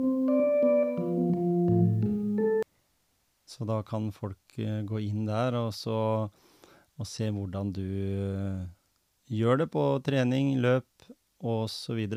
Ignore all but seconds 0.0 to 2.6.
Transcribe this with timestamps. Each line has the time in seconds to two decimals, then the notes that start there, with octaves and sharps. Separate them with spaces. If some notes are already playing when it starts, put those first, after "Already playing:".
Already playing: C4
0.28 D5
0.63 B3
0.98 F3
1.33 F3
1.68 A2
2.03 G#3
2.38 A4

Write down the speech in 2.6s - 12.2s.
Så da kan folk eh, gå inn der og så og se hvordan du eh, gjør det på trening, løp og så.